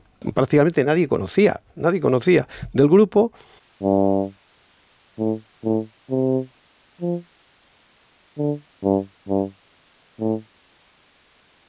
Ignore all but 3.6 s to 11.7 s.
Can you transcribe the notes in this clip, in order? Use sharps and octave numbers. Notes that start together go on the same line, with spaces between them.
G2
A2
A2
C3
F3
D3
G2
G2
A2